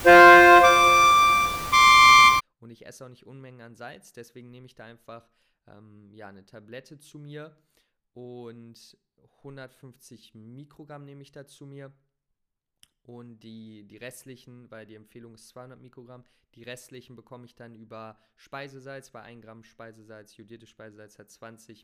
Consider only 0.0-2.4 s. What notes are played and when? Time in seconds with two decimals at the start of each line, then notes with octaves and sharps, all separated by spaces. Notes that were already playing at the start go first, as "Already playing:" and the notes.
0.06 F4 C5
0.63 D6
1.72 C6 D6